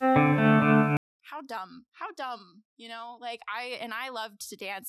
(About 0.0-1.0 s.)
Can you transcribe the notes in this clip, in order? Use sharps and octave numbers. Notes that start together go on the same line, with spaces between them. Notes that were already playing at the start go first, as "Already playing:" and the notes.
Already playing: C4
D3
A3
D3